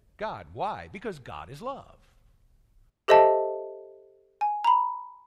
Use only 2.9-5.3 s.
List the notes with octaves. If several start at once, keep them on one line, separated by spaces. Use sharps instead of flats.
G4 A4 C5 D#5 E5 A5
G#5
A#5 B5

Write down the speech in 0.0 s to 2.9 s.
God. Why? Because God is love.